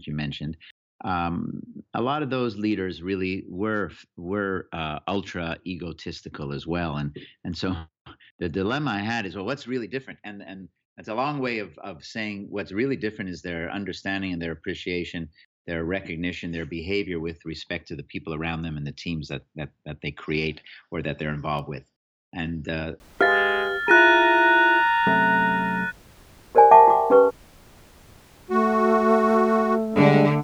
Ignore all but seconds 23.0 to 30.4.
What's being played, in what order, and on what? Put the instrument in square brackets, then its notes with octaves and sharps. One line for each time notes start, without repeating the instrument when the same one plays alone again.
[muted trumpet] G#3 [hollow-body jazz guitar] G4 B4 F5 [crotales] F6 A6
[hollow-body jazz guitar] E4 F4 G#4 [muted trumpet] A#5 [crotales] F#6 A#6 D#7
[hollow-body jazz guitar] F#2 C3 A3
[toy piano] G4 A#4 C5 D5 G#5
E5 F#5 G5 A5 C#6 D6
F#4 D6
C#4 G4 B4 C#6
[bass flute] A3 [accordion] F#4
[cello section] D3 [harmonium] G3 G#3 D4